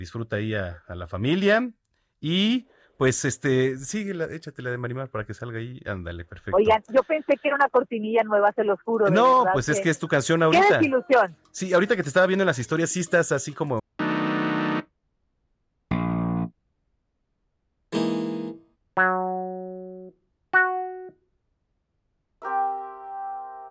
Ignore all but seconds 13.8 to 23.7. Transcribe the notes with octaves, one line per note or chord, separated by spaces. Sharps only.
D#3 F#3 A3 B3 D4 D#4
A#1
E3 G#3 A#3 D#4
F#3
F#4
C4 G4 A#4 E5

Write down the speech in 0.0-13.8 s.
disfruta ahí a, a la familia y pues este, sigue, la, échate la de Marimar para que salga ahí. Ándale, perfecto. Oigan, yo pensé que era una cortinilla nueva, se los juro. No, pues es que es tu canción ahorita. Qué desilusión. Sí, ahorita que te estaba viendo en las historias, sí estás así como